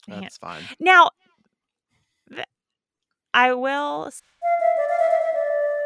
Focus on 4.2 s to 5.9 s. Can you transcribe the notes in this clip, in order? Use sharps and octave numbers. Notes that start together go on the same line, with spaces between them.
F5
E5
D5
F5
E5
E5
E5
D5